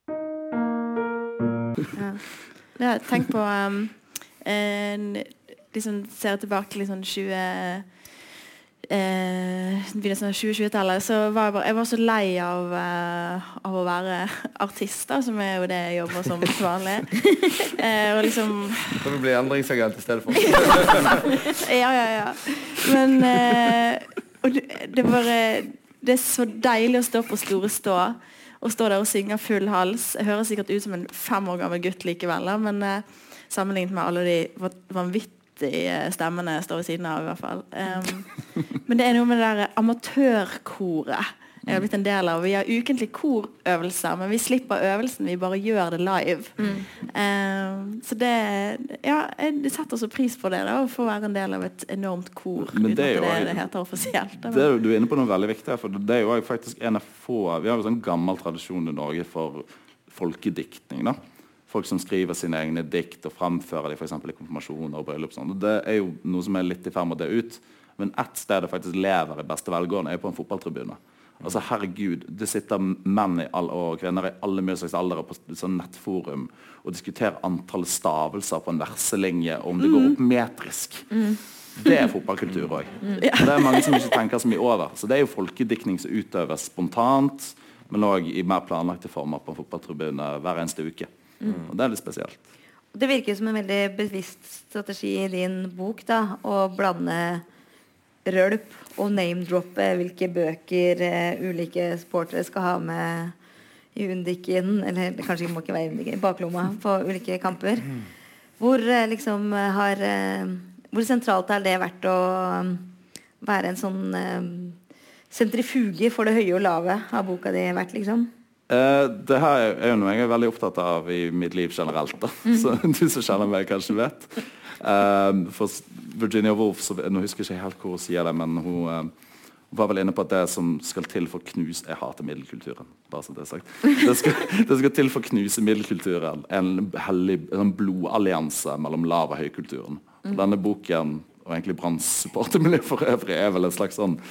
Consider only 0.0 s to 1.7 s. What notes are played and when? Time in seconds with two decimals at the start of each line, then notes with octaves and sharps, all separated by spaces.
0.08 D#4
0.52 A#3
0.96 A#4
1.39 A#2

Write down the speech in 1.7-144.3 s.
ja. ja. tenk på um, en, liksom Ser tilbake til liksom 20 eh, begynnelsen av 2020-tallet, så var jeg bare jeg var så lei av, eh, av å være artist, da, som er jo det jeg jobber som til vanlig. eh, og liksom Så du blir endringsagent i stedet for? ja, ja, ja. Men eh, og det, det bare Det er så deilig å stå på Store Stå. og stå der og synge full hals. Jeg høres sikkert ut som en fem år gammel gutt likevel, da, men eh, sammenlignet med alle de vanvittige 50 eh, stemmene står ved siden av, i hvert fall. Um, men det er noe med det derre amatørkoret jeg har blitt en del av. Vi har ukentlig korøvelser, men vi slipper øvelsen. Vi bare gjør det live. Mm. Um, så det Ja, jeg setter så pris på det, da, å få være en del av et enormt kor. Men det er jo, det, det heter offisielt. Det er, du er inne på noe veldig viktig her, for det er jo faktisk en av få Vi har jo sånn gammel tradisjon i Norge for folkediktning. da Folk som skriver sine egne dikt og fremfører dem f.eks. i konfirmasjoner og bryllup. sånn. Det er jo noe som er litt i ferd med å dø ut. Men ett sted det faktisk lever i beste velgående, er på en fotballtribune. Altså herregud, Det sitter menn i all, og kvinner i alle mulige slags aldre på sånn nettforum og diskuterer antall stavelser på en verselinje, og om det går opp metrisk. Det er fotballkultur òg. Det er mange som ikke tenker så mye over. Så det er jo folkediktning som utøves spontant, men òg i mer planlagte former på en fotballtribune hver eneste uke. Og det er litt spesielt. Det virker som en veldig bevisst strategi i din bok da, å blande rølp og name-droppe hvilke bøker eh, ulike sportere skal ha med i undiken, eller kanskje må ikke være i undiken, i baklomma på ulike kamper. Hvor eh, liksom har eh, Hvor sentralt har det vært å um, være en sånn eh, sentrifuge for det høye og lave av boka di vært, liksom? Eh, det her er jo noe jeg er veldig opptatt av i mitt liv generelt. da Så du som kjenner meg, kanskje vet. Uh, for Virginia Woolf så, Nå husker jeg ikke helt hvor hun sier det, men hun uh, var vel inne på at det som skal til for å knuse Jeg hater middelkulturen. bare så Det er sagt Det skal, det skal til for å knuse middelkulturen en hellig en blodallianse mellom lav- og høykulturen. Mm. Denne boken og egentlig Branns supportermiljø for øvrig er vel en slags sånn